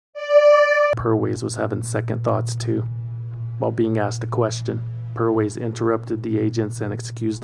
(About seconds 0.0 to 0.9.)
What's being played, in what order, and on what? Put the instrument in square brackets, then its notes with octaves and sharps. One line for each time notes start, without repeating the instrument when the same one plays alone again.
[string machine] D5